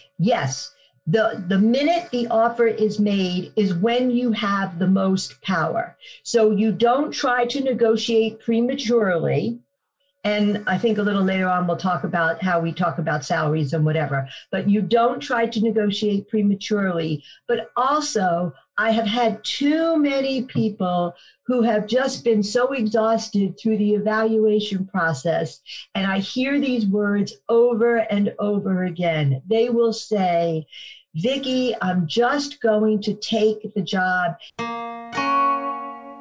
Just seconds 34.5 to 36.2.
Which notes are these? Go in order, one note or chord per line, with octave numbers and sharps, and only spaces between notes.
A#3
C#4 A#4 F#5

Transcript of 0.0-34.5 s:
Yes, the the minute the offer is made is when you have the most power. So you don't try to negotiate prematurely. And I think a little later on we'll talk about how we talk about salaries and whatever. But you don't try to negotiate prematurely. But also, I have had too many people who have just been so exhausted through the evaluation process. And I hear these words over and over again. They will say, Vicki, I'm just going to take the job,